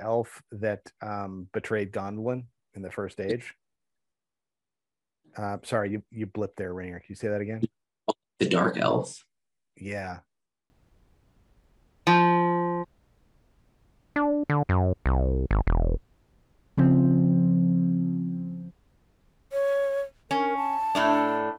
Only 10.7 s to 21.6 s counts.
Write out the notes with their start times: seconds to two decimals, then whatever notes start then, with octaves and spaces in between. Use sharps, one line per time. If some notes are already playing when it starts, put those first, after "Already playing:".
12.07 F3
14.16 D4
14.50 D3
14.69 F#2
15.06 C2
15.51 G#1
15.67 E1
16.77 C#3 F3 C4
19.52 C#5
20.31 C#4 A#4
20.57 A5
20.95 A2 A3 D4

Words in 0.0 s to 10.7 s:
elf that um, betrayed Gondolin in the first age. Uh, sorry, you you blipped there, Rainier. Can you say that again? The dark elf. Yeah.